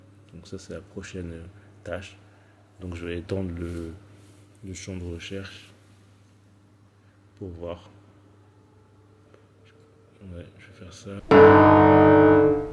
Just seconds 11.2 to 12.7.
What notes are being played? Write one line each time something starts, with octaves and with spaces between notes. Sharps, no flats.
D#1 G2 D3 D#4 A4